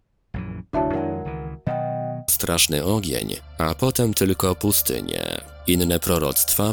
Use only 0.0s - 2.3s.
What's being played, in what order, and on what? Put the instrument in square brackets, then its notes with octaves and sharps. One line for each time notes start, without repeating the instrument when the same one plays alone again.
[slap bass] A#1 F#2 E3
[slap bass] F1 D2 [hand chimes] D4 E4 C#5 [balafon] F#4 E5 A5
[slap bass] F2 D#3 G#3 [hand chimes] A#4 F#5 G#5
[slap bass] C#2 D#3 E3
[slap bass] B2 D#3 F#3 [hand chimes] D#5 F#5 G5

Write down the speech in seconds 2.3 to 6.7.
straszny ogień, a potem tylko pustynię. Inne proroctwa